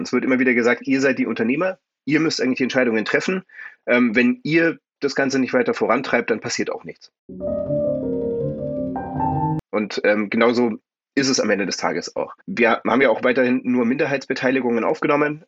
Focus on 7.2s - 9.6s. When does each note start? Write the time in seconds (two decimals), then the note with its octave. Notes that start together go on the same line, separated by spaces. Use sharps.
7.29 F#3
7.40 D5
7.47 A3 D#5
7.66 D3 D5
7.84 C4 C5
8.03 F#3 A#4
8.21 A3 A#4
8.40 D3 C5
8.58 C4 D5
8.77 F#3
8.96 C4 G5
9.14 D#3 G5
9.20 A5
9.32 D#3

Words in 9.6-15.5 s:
Und ähm, genauso ist es am Ende des Tages auch. Wir haben ja auch weiterhin nur Minderheitsbeteiligungen aufgenommen.